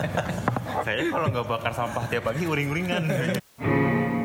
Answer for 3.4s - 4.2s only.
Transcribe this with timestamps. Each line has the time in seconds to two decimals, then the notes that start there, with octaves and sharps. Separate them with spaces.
3.59 A1 D#2 C#3 F3